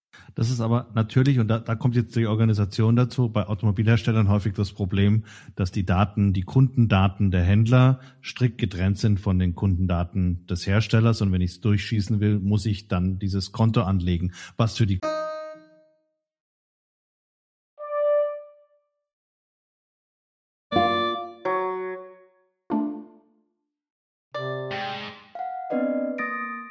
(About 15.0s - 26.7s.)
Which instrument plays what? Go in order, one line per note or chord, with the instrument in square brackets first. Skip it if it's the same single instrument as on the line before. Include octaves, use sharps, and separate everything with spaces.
[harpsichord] D#4
[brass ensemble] D5
[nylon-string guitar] A#3 F4 [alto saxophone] D5
[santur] F#3
[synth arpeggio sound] A3 D4 F4
[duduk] C3 [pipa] D5
[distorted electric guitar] G#2 [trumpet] G5
[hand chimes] F5 F#5
B3 C4 D4 B4 D5 D#5
A#3 D#6 A6 A#6 D7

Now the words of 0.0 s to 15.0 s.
Das ist aber natürlich, und da, da kommt jetzt die Organisation dazu, bei Automobilherstellern häufig das Problem, dass die Daten, die Kundendaten der Händler strikt getrennt sind von den Kundendaten des Herstellers. Und wenn ich es durchschießen will, muss ich dann dieses Konto anlegen, was für die